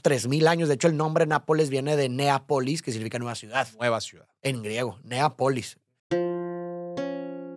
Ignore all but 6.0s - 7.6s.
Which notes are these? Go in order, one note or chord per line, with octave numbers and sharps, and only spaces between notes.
F3
C#4